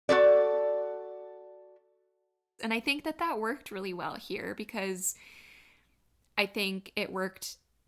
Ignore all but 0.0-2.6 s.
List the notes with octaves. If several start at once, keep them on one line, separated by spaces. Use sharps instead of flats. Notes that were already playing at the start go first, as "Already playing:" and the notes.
F#4 G#4 A4 D5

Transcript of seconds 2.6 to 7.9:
And I think that that worked really well here because I think it worked